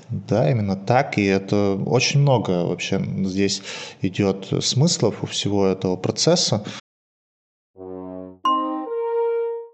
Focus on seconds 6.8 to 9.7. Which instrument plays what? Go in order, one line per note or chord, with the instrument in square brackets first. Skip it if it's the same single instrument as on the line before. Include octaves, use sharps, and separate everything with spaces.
[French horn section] F#2
[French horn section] C4 D#4 [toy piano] C6
[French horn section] A#4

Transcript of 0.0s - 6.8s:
Да, именно так, и это очень много вообще здесь идет смыслов у всего этого процесса,